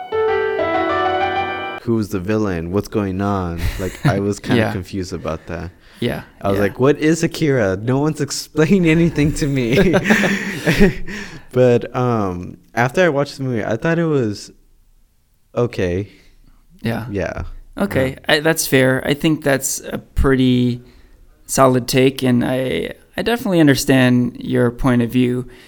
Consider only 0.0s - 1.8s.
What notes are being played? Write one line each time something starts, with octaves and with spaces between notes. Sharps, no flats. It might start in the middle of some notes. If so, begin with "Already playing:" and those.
Already playing: F#5
A4
G4
E4
F#4
D5
F#5
G5
G5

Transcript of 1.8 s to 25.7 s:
Who's the villain? What's going on? Like I was kind of Yeah. confused about that. Yeah. I was yeah. like, "What is Akira? No one's explaining anything to me." but um, after I watched the movie, I thought it was okay. yeah. Yeah. Okay, I, that's fair. I think that's a pretty solid take, and I I definitely understand your point of view